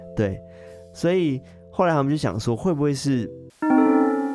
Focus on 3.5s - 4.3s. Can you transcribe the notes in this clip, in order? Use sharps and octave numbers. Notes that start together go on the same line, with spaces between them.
D#4
C4
A4
C#4